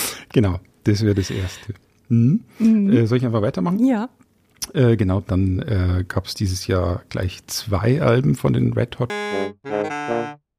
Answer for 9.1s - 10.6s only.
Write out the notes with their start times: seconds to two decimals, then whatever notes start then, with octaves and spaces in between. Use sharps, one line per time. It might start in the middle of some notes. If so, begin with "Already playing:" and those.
Already playing: G#3
9.32 G2
9.65 C#3
9.70 G#2 D3
9.83 D#3
9.90 D3
10.08 A#2